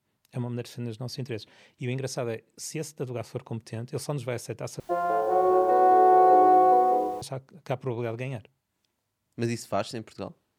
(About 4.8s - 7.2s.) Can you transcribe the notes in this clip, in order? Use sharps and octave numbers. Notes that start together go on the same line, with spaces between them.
F3 F4
A2
F#3 F#4
A2
B3 F#4
A2
F3
G#2
F3
B3
G#2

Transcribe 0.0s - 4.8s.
É uma maneira de defender os nossos interesses. E o engraçado é, se esse advogado for competente, ele só nos vai aceitar se